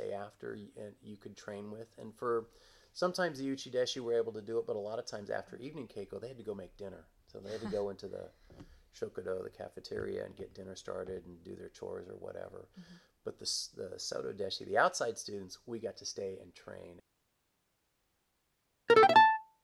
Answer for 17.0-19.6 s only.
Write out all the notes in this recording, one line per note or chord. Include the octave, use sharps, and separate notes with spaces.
A#4
A4
G5
E5
A5